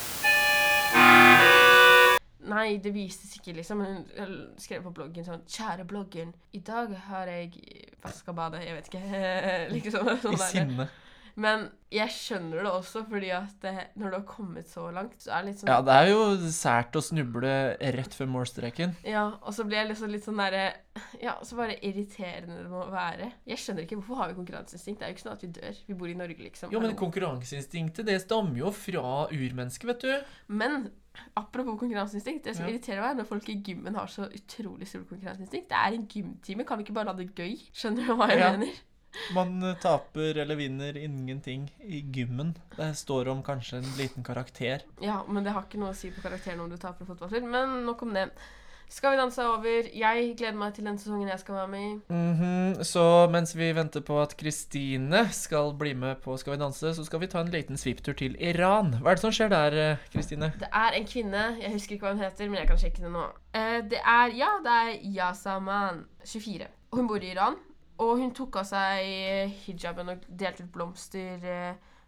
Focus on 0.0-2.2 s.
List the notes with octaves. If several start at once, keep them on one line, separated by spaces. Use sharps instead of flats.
D5 G#5
A#2 D#3 B3 D#4 F4
F#4 B4 C#5 B5 D6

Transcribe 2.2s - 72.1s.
Nei, det vises ikke, liksom. Hun skrev på bloggen sånn 'Kjære bloggen, i dag har jeg vaska badet.' Jeg vet ikke. liksom sånn I sinne. Men jeg skjønner det også, fordi at det, når du har kommet så langt, så er det litt sånn Ja, det er jo sært å snuble rett før målstreken. Ja, og så blir jeg liksom litt sånn derre Ja, så bare irriterende det må være. Jeg skjønner ikke hvorfor har vi konkurranseinstinkt. Det er jo ikke sånn at vi dør. Vi bor i Norge, liksom. Jo, men konkurranseinstinktet, det stammer jo fra urmennesket, vet du. Men apropos konkurranseinstinkt, det som Ja. irriterer meg, når folk i gymmen har så utrolig stort konkurranseinstinkt. Det er en gymtime, kan vi ikke bare la det gøy? Skjønner du hva jeg Ja. mener? Man eh, taper eller vinner ingenting i gymmen. Det står om kanskje en liten karakter. Ja, men det har ikke noe å si på karakteren om du taper fotballspill. Men nok om det. Skal vi danse er over? Jeg gleder meg til den sesongen jeg skal være med i. Mhm, Så mens vi venter på at Kristine skal bli med på Skal vi danse, så skal vi ta en liten svipptur til Iran. Hva er det som skjer der, eh, Kristine? Det er en kvinne, jeg husker ikke hva hun heter, men jeg kan sjekke det nå. Eh, det er, ja, det er Yasaman, 24. Hun bor i Iran. Og hun tok av seg hijaben og delte ut blomster eh,